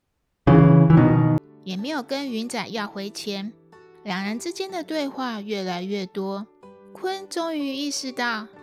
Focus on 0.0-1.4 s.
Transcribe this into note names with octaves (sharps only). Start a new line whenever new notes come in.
C#3 E3
E3
B2 D#3